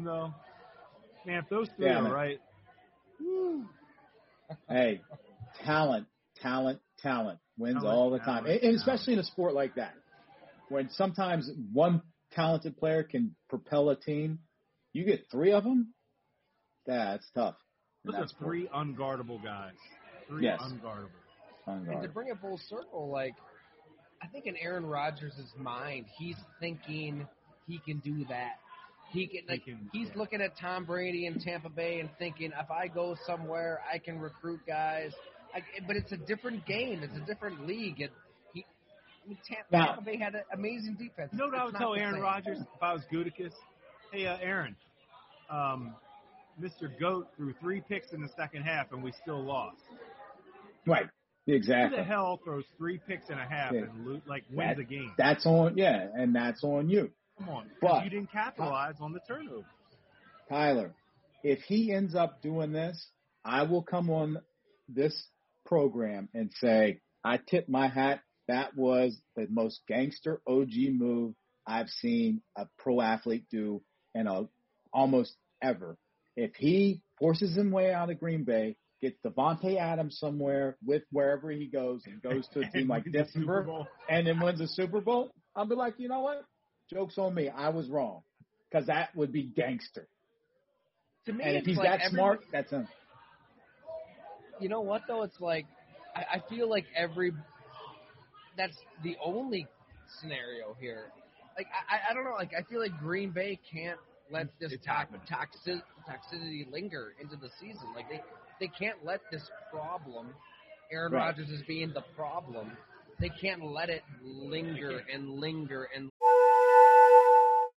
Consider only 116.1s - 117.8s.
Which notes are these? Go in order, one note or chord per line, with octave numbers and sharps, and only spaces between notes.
B4 A5